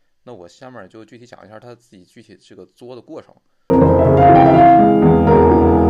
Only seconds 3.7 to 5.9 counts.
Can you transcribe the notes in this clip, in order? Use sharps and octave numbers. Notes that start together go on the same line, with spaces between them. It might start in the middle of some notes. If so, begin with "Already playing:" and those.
Already playing: F2 C#3 E3 A#4 C5
F1 C5
E5
C#3
F5
E3
G5
E5
E3 F5
G#3
E2
E1 A#4
E3